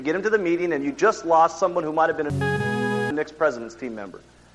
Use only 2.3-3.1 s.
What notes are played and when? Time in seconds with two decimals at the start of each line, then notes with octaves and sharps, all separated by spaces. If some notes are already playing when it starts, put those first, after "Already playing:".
Already playing: F#2 C#3 F#3
2.41 G#4
2.60 B2 G#3 B3 G#4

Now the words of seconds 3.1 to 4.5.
Knicks president's team member.